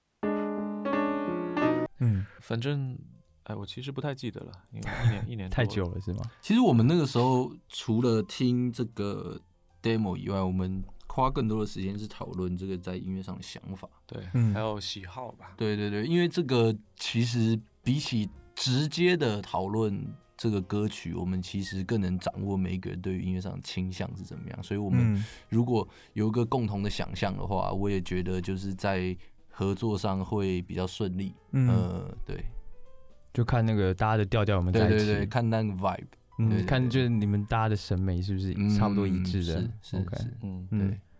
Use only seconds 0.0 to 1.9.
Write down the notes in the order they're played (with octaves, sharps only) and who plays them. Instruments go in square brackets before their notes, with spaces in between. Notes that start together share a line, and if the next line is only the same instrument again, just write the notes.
[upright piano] G#3 [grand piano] D4
[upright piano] G#3
[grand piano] C#4
[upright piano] G#3 [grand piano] D4
[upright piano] F3
[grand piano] D4
[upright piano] B2 [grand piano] D#4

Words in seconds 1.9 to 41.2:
嗯，反正，哎，我其实不太记得了，因为一年一年太久了是吗？其实我们那个时候除了听这个 demo 以外，我们花更多的时间是讨论这个在音乐上的想法。对，嗯还有喜好吧。对对对，因为这个其实比起直接的讨论这个歌曲，我们其实更能掌握每一个人对于音乐上的倾向是怎么样。所以，我们嗯如果有一个共同的想象的话，我也觉得就是在合作上会比较顺利。嗯，呃，对，就看那个大家的调调有没有在一起。对对对，看那个 vibe，对嗯，看就是你们大家的审美是不是嗯差不多一致的？是是 OK 是，嗯，嗯对，